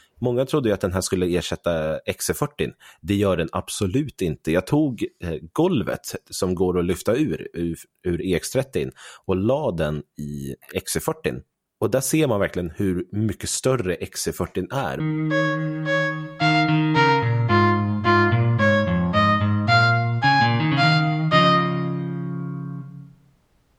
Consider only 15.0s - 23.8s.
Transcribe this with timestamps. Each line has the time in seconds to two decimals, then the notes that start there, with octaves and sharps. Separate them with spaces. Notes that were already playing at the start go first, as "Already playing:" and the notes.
Already playing: D#3
15.31 C#5
15.86 C#5
16.41 D#3 F5
16.69 D#3
16.95 C#3 A#4
17.22 A#2
17.49 G#2 F4
18.05 G#2 F4
18.32 A#2
18.59 G#2 C#5
18.87 F2
19.14 G#2 D#5
19.41 G#2
19.68 A#2 F5
20.23 C#3 G#5
20.41 A#2
20.60 D#3
20.72 C#3
20.78 F5
20.83 D#3
21.32 C#3 F3 D#5